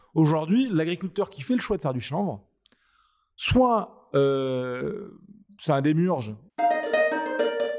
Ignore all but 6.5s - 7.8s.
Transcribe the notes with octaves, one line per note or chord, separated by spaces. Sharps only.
D#4 F5
D#5
A#4 D5
D#5
D#4 D5
C5
A#4 D5
D5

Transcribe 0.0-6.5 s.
aujourd'hui, l'agriculteur qui fait le choix de faire du chanvre, soit euh, c'est un démurge